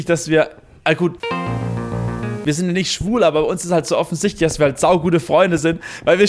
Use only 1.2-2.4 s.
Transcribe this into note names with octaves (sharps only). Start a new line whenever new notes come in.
A#4
F3 C4 C5
A#1
A#1
A#2
A#1
A#2
G#3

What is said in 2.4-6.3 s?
wir sind ja nicht schwul, aber bei uns ist halt so offensichtlich, dass wir halt saugute Freunde sind, weil wir